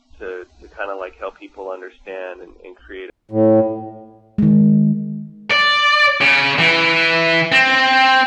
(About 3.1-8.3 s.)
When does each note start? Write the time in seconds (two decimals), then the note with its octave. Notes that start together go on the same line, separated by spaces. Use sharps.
3.31 A2
4.38 D#3 G#3
5.51 D5
6.21 C#3
6.58 E3
7.52 C4